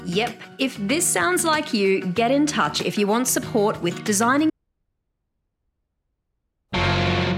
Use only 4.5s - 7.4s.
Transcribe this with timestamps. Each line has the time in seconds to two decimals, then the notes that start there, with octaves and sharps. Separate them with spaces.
6.74 F#1 F3 F#3